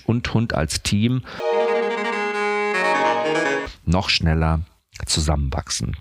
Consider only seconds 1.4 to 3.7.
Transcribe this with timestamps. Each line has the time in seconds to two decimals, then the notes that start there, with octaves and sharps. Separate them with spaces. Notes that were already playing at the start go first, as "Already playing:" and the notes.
Already playing: F#4 A#4 D#5 G#5
1.52 G#3
1.60 A#3
1.67 G#3
1.75 A#3
1.82 G#3
1.90 A#3
1.97 G#3
2.04 A#3
2.12 G#3
2.34 G#3
2.73 F#3 A#3
2.76 D#4 G#4
2.84 F#3
2.94 C#3
3.04 A#2
3.25 D#3
3.35 E3
3.45 C#3